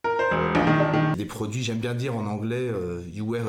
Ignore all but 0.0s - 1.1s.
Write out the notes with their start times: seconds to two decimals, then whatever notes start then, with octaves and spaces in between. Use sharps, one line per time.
0.04 A#4
0.19 C5
0.31 E1
0.55 A#1
0.67 D#3
0.80 D4
0.93 D#3